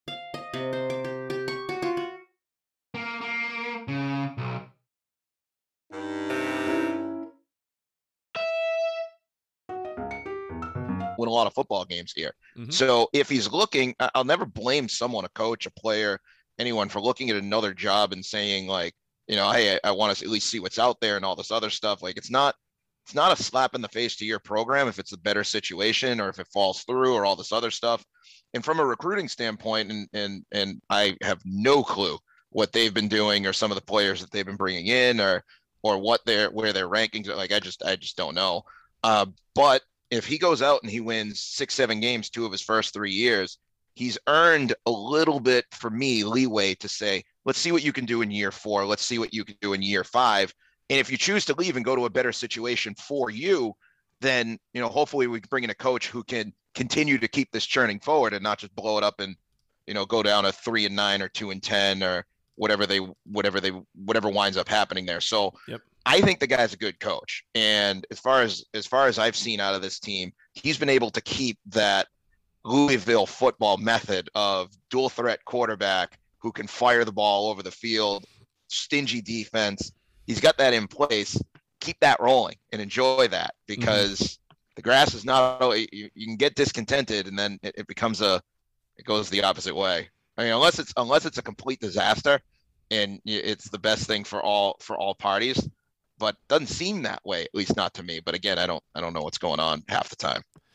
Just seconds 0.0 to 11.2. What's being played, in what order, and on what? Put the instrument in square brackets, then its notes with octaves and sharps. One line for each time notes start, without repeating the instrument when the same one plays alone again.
[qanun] F5
D#5
C3
C5
D6
G4
G4
C#6
F#4
F4
F#4
[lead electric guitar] A#3
A#3
C#3
B1
[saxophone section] G2 [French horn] D#4
[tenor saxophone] C3
[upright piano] C#4 E4 A#4
[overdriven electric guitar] E5
[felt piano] F#4
D#5
C#2
C#7
G4
E2
E6
B2
F#2
F5